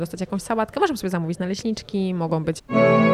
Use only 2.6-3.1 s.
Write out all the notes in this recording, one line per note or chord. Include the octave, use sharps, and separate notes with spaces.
C3 E3 A3 C#5